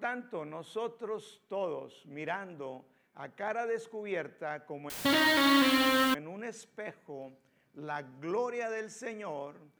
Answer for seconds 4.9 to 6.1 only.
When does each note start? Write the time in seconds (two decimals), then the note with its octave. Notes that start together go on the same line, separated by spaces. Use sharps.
5.05 C#4
5.13 D#4
5.37 C#4
5.61 C4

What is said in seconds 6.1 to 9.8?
en un espejo la gloria del Señor,